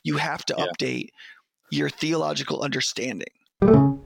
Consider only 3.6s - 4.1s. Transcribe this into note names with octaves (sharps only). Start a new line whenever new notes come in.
G3
A3
C#3